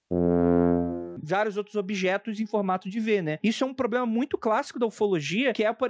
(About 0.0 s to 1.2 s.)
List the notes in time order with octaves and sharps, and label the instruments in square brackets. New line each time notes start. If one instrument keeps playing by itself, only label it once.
[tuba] F2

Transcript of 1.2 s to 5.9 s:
Vários outros objetos em formato de V, né? Isso é um problema muito clássico da ufologia, que é